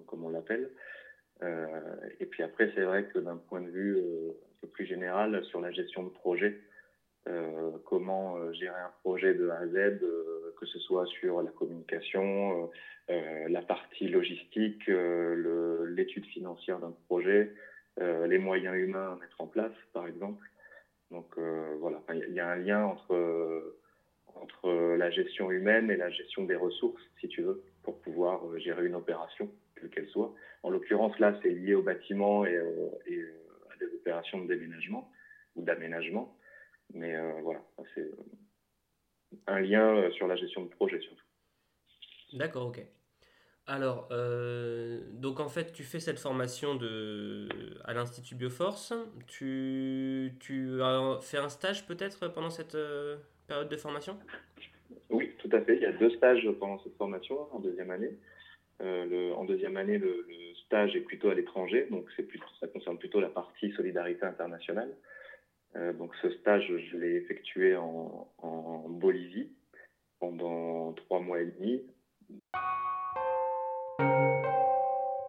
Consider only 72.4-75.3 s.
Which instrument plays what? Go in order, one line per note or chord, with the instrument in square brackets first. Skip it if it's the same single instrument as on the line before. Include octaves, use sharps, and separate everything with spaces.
[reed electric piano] F#5 C#6 D#6
[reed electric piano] C5 [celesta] A5
[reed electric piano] C#3 A#4 G5 [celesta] C5 C#7
[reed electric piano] C5 [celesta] C#5 G5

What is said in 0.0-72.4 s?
comme on l'appelle. et puis après, c'est vrai que d'un point de vue un peu plus général sur la gestion de projet, comment gérer un projet de A à Z, que ce soit sur la communication, la partie logistique, l'étude financière d'un projet, les moyens humains à mettre en place, par exemple. Donc voilà, il y, a un lien entre entre la gestion humaine et la gestion des ressources, si tu veux, pour pouvoir euh, gérer une opération, quelle qu'elle soit. En l'occurrence, là, c'est lié au bâtiment et, euh, euh, à des opérations de déménagement ou d'aménagement. Mais voilà, c'est un lien sur la gestion de projet surtout. D'accord, ok. Alors, donc en fait, tu fais cette formation de, à l'Institut Bioforce. Tu, tu as fait un stage peut-être pendant cette, période de formation? Oui, tout à fait. Il y a deux stages pendant cette formation en deuxième année. Euh, le, en deuxième année, le, stage est plutôt à l'étranger, donc ça concerne plutôt la partie solidarité internationale. Euh, donc ce stage, je l'ai effectué en, Bolivie pendant trois mois et demi.